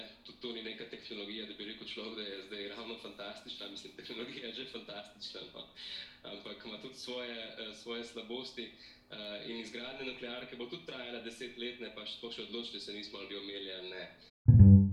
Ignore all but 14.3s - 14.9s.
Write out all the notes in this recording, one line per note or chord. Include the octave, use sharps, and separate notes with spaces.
B2
A2
G2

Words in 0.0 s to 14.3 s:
tudi to ni neka tehnologija, da bi rekel človek, da je zdaj ravno fantastična. Mislim, tehnologija je že fantastična, no? ampak ima tudi svoje, eh, svoje slabosti. Eh, in izgradnja nuklearke bo tudi trajala deset let, ne pa še odločili se nismo, ali bi omeli ali ne.